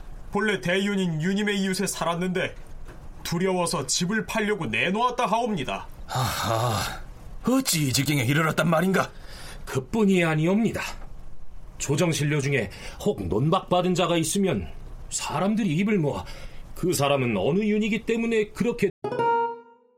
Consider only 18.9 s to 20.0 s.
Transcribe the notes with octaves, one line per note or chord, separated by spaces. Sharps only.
G#4
B4
A#4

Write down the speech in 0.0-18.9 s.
본래 대윤인 유님의 이웃에 살았는데 두려워서 집을 팔려고 내놓았다 하옵니다. 하하, 어찌 이 지경에 이르렀단 말인가? 그뿐이 아니옵니다. 조정신료 중에 혹 논박받은 자가 있으면 사람들이 입을 모아 그 사람은 어느 윤이기 때문에 그렇게